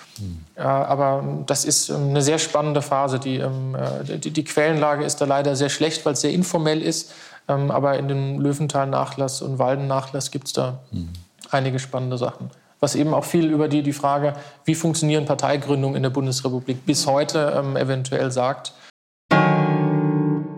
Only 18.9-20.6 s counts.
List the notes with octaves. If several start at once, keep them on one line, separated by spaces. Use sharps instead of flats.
D3 D#3 F#3 G#5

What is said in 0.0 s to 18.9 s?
Mhm. Äh, aber das ist ähm, eine sehr spannende Phase. Die, ähm, äh, die, die, Quellenlage ist da leider sehr schlecht, weil es sehr informell ist. Ähm, aber in dem Löwenthal-Nachlass und Walden-Nachlass gibt es da mhm. einige spannende Sachen was eben auch viel über die, die Frage, wie funktionieren Parteigründungen in der Bundesrepublik bis heute ähm, eventuell sagt.